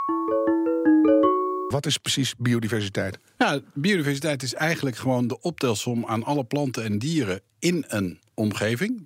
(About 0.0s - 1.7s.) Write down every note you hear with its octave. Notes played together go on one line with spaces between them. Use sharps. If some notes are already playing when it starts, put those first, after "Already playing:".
Already playing: C#6
E4
A4 C#5
E4
B4
D#4
A4 C#5
F#4 C#6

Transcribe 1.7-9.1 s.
Wat is precies biodiversiteit? Ja, biodiversiteit is eigenlijk gewoon de optelsom aan alle planten en dieren in een omgeving.